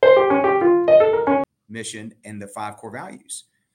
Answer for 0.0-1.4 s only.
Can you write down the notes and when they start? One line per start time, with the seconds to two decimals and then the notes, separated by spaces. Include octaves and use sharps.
0.03 C5
0.16 G4
0.30 C#4
0.44 G4
0.61 F4
0.88 D#5
1.00 A4
1.13 A#4
1.27 C#4